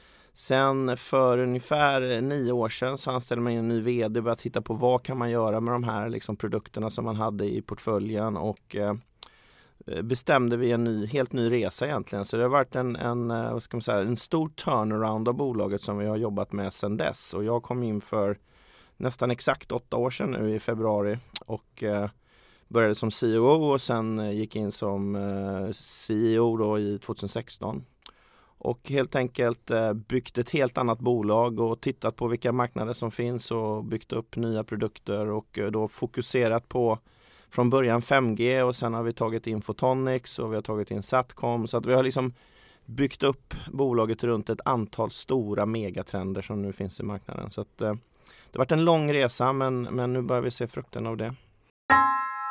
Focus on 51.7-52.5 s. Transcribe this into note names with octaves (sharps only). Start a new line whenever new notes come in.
G#5 C6 E6 G#6 A#6